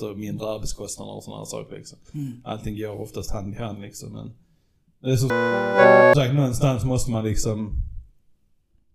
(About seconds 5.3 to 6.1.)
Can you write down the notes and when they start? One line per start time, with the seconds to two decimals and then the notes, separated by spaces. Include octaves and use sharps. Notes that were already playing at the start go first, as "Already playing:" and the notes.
Already playing: A#2 B4
5.51 G3
5.78 B2 C#5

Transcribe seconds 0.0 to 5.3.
och mindre arbetskostnader och sådana saker liksom. Allting går oftast hand i hand liksom. Men som